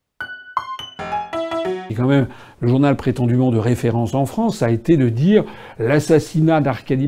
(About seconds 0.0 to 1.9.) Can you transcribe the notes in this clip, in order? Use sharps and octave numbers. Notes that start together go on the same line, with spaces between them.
F#6
C6
F#7
F1
G#5
E4
E4
F#3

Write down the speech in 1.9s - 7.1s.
est quand même le journal prétendument de référence en France, a été de dire l'assassinat d'Arkady